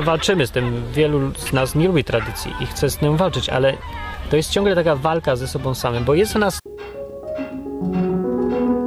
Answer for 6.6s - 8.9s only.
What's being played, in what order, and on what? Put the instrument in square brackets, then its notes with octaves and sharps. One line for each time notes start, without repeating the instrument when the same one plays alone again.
[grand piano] G#4
G#4
C#5
C#5
D#5
C#4
C#4
G#4
F#3
F#3
F#3
B3
G#4
B3
B3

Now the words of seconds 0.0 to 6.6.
walczymy z tym, wielu z nas nie lubi tradycji i chce z nią walczyć, ale to jest ciągle taka walka ze sobą samym, bo jest w nas